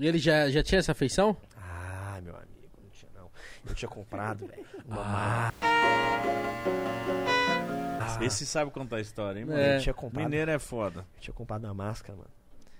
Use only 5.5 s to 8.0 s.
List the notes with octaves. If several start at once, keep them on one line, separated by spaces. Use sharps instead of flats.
B1 A#4
A#2 G#3 C#4 F4
B1
A#2 G#3 C#4 F4
A#2
F#3 C#4 F#4
A#2
F#3 C#4 F#4
C#3 B4
F3 A#3 F4
C#3